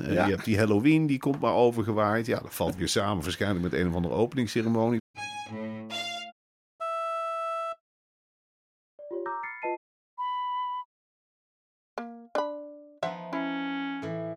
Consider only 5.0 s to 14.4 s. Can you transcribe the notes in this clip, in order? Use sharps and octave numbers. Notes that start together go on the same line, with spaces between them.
G#5
A2
F5
E5
D5
F4 G4 C#5
A#5 D6 E6 G6 A#6
B5 F6 A6 C7 C#7
F4 B4 D#5 A5 C7 D#7
B5
A#3
D4 B5
F3 B3 D#4 C5 E5 F#5
C#4 E4
A2 E3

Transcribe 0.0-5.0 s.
Eh, Ja. Je hebt die Halloween, die komt maar overgewaaid. Ja, dat valt weer samen waarschijnlijk met een of andere openingsceremonie.